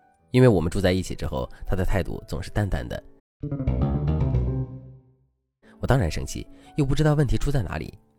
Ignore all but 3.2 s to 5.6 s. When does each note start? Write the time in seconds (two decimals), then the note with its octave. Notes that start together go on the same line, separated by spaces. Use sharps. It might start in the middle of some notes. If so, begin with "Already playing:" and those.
3.43 D3
3.52 C#3
3.59 C3
3.67 B1 B2
3.81 C#2 C#3
3.94 D2 D3
4.07 D#2 D#3
4.20 C2 C3
4.33 B1 B2
4.47 C3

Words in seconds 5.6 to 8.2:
我当然生气，又不知道问题出在哪里，